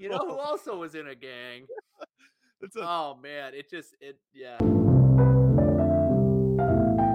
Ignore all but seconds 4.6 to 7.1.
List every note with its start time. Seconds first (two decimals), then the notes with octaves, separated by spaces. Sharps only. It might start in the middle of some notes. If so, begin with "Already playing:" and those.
Already playing: A1 G2 F3 A3
4.88 C2 C3 G3
5.18 B4
5.48 F2 D3 A3
5.58 D5
5.68 D5
5.78 E5
6.08 C2 C3 G3
6.59 F5
6.68 B1 A2 E3 A3 E5
6.98 G5